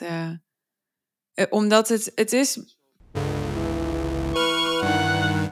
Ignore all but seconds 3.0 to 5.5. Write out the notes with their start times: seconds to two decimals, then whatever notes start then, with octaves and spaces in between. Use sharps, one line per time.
3.15 G1 C#2 D3
3.56 E3
4.36 B4 C#6 F6
4.82 G2 D#3 F#5